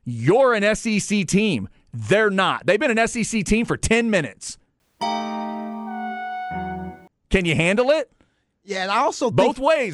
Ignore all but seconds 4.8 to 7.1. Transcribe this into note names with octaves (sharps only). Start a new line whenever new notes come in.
A3 D#4 G4 F5 A#5
F#5
E2 F#3